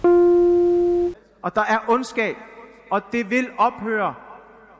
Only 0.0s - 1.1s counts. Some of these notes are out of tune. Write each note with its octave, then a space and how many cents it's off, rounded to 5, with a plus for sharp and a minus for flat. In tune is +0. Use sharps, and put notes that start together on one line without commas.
F4 +5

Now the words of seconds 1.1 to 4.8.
og der er ondskab, og det vil ophøre.